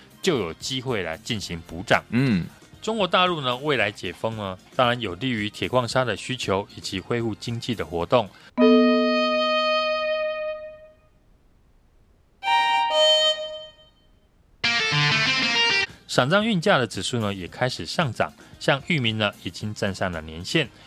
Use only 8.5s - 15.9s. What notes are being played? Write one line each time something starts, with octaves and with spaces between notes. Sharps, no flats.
B3 A4 D#5
G5 A#5
D#5
A#3
A4
D3
A3
C4
A#3
A#4
G4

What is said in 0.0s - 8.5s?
就有机会来进行补涨，嗯。中国大陆呢，未来解封呢，当然有利于铁矿砂的需求以及恢复经济的活动。